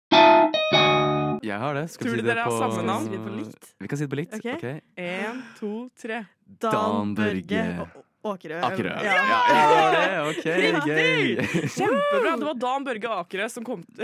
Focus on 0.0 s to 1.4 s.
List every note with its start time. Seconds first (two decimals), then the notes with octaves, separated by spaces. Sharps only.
0.12 D#4 F4 E5 G#5 A5
0.54 D#5
0.72 D2 F#4 D#5 G#5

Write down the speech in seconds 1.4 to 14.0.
Jeg har det. Skal Tror vi si det dere har samme navn? Vi på likt? Vi kan si det på likt. Okay. okay. En, to, tre. Dan Børge. Åkerø. Akerø. Ja. Ja, ja, det var det. OK, gøy. Kjempebra! Det var Dan Børge Akerø som, kom,